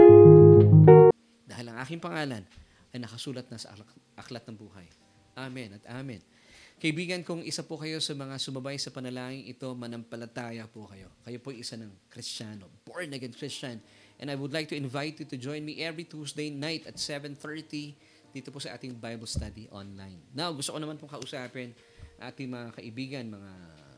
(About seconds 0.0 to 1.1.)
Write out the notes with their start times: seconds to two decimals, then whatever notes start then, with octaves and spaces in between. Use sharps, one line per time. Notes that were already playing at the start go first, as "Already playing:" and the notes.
Already playing: F4 G#4
0.09 G#2
0.25 D#3
0.41 G#2
0.56 G#2
0.72 D#3
0.88 F#4 A#4